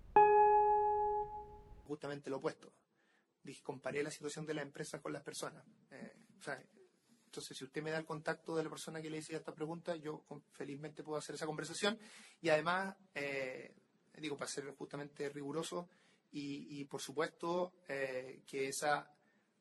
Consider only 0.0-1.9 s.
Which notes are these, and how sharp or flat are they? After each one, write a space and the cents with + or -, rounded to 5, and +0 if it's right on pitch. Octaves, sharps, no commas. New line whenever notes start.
G#4 +0 G#5 +25